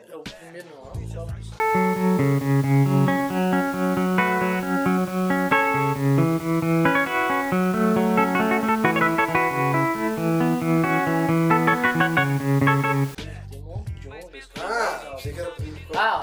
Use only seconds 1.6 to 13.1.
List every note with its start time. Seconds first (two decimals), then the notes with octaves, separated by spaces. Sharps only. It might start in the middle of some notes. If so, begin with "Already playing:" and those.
Already playing: A4
1.75 F#3
1.96 F#3
2.19 C#3
2.41 C#3
2.64 C#3
2.86 F#3
3.08 C#4
3.30 F#3
3.53 C#4
3.74 F#3
3.97 F#3
4.18 A3 F#4 B4
4.41 F#3
4.63 C#4
4.86 F#3
5.07 F#3
5.30 C#4
5.51 C#4 A4 C#5
5.74 C#3
5.96 C#3
6.18 E3
6.40 E3
6.62 E3
6.85 C#4 B4
6.95 C#5
7.06 E4 F#4 B4
7.30 C#4
7.52 F#3
7.74 A3
7.96 F#3
8.17 C#4 A4
8.35 F#4
8.40 A3
8.51 F#4
8.63 A3
8.69 A4
8.84 E3 F#4 B4
8.96 C#5
9.01 B4 E5
9.06 E4
9.18 A4 C#5
9.29 E3
9.35 F#4 B4
9.51 C#3
9.74 E4
9.95 A3
10.18 E3
10.40 B3
10.62 E3
10.84 C#4 F#4
11.07 E3
11.29 E3
11.50 B3 A4
11.67 A4 C#5
11.72 B3
11.84 F#4 B4
11.95 E3
12.00 C#5 F#5
12.17 C#3 C#5 F#5
12.40 C#3
12.61 C#3
12.67 A4 C#5
12.84 C#3 A4 C#5